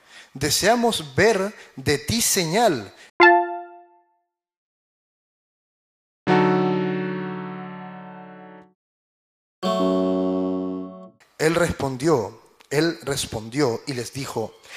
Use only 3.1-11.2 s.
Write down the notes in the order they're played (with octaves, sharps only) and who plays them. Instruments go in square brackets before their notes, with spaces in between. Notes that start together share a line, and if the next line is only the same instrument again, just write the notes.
[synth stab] F4 F5 A5
[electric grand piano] D3 F#3 D#4 F#4 A4
[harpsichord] F#3 A3
[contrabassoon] F#2